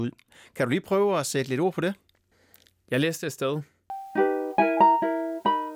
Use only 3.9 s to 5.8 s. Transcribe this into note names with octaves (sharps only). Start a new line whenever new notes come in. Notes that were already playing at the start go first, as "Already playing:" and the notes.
Already playing: G5
D#4 G4 B4
E4 A#4 G#5
A#5
E4 A#4
D#4 A#4 B5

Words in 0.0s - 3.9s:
ud. Kan du lige prøve at sætte lidt ord på det? Jeg læste et sted